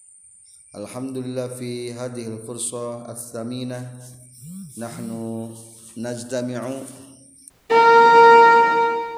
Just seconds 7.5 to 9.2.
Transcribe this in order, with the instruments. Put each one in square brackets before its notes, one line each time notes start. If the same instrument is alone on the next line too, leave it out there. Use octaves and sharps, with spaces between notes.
[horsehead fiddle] A#4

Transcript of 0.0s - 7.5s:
Alaina bi ni'matihi wa bi ni'matihi tatimmu shalihat. Alhamdulillah fi hadhihi al-fursa ats-tsaminah nahnu najtami'u